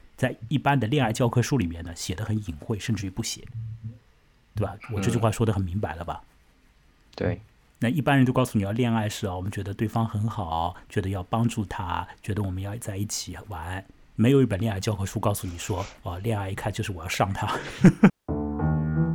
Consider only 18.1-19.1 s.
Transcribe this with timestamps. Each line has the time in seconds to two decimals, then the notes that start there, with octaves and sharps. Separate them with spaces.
18.28 D2 D3
18.59 D#2 D#3
18.96 E3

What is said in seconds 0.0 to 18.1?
在一般的恋爱教科书里面呢，写的很隐晦，甚至于不写，对吧？我这句话说的很明白了吧？对。那一般人都告诉你要恋爱是啊，我们觉得对方很好，觉得要帮助他，觉得我们要在一起玩。没有一本恋爱教科书告诉你说，哦，恋爱一看就是我要上他。